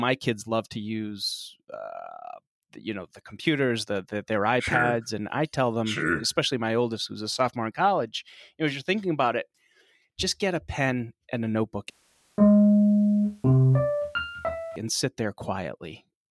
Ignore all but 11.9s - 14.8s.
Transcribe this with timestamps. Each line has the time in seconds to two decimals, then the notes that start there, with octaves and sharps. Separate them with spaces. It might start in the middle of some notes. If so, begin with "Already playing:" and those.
12.38 G#3
13.44 C3
13.75 D5
14.15 F6
14.45 E5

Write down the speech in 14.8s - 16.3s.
and sit there quietly